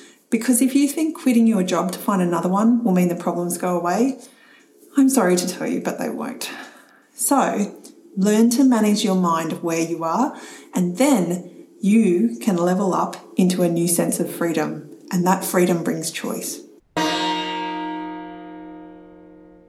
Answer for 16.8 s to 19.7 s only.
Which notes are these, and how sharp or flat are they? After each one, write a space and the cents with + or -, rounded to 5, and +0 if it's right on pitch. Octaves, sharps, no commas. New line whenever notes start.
F3 +35 A#3 +0 D#4 +0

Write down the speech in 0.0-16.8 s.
Because if you think quitting your job to find another one will mean the problems go away, I'm sorry to tell you, but they won't. So, learn to manage your mind where you are, and then you can level up into a new sense of freedom. And that freedom brings choice.